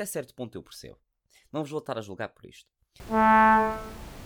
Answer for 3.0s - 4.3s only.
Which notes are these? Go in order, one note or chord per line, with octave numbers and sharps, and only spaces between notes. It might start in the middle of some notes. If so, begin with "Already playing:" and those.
A3